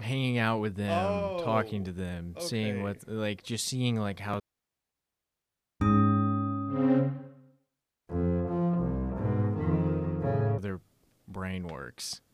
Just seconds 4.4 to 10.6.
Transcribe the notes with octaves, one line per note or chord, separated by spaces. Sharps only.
G#2 C#4 D#6
C#3 C4
F2
F3
C2
G#2 B2
F2 D#3
A2 C#3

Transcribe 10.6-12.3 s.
their brain works.